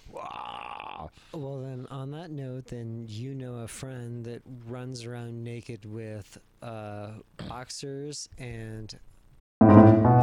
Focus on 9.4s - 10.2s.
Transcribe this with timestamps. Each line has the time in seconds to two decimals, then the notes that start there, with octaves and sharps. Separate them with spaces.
9.61 A2
9.69 G#2
9.77 A2
10.04 B2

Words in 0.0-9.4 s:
Wow. Well, then on that note, then you know a friend that runs around naked with uh, boxers and